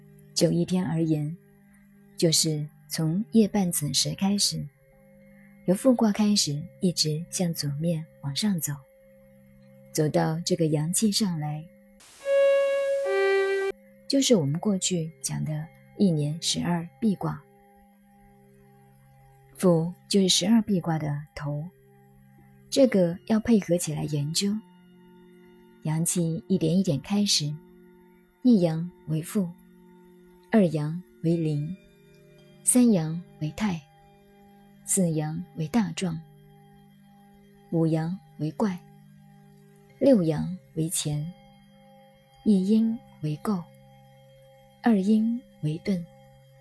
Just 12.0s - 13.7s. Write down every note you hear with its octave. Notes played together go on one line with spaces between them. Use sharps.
C#5
G4